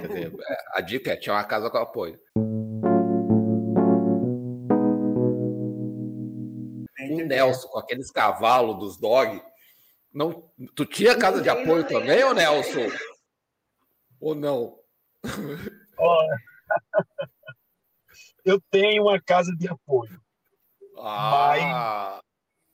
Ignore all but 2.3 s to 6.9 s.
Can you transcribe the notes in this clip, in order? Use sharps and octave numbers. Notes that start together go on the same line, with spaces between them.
A2
F#3 A3 C#4 F4
A2
F#3 A3 C#4 F4
B2
G#3 B3 D#4
B2